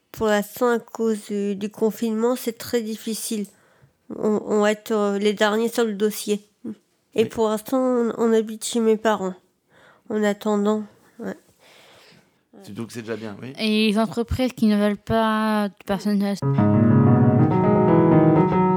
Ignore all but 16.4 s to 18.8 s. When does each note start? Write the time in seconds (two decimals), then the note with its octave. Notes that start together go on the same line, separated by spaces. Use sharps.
16.42 C#3
16.58 G#2
16.74 A#2
16.91 C#3
17.07 B2
17.39 D#3
17.51 F#3
17.64 G#3
17.75 F#3
17.88 E3
18.11 D#3
18.36 F#3
18.52 F#3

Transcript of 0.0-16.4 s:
pour l'instant, à cause du confinement, c'est très difficile. On, on va être euh, les derniers sur le dossier. Et pour l'instant, on, on habite chez mes parents. En attendant, ouais. Que c'est déjà bien, oui. Et les entreprises qui ne veulent pas de personnes